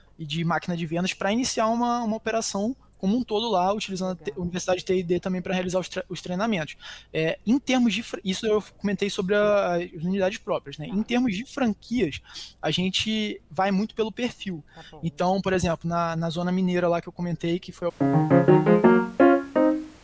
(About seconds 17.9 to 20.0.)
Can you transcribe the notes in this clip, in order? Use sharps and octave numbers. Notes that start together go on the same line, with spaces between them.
C#3
D#3
C#3 F3
D#3 F#3
F3 G#3
F#3 A#3
C#4 F4
C4 D#4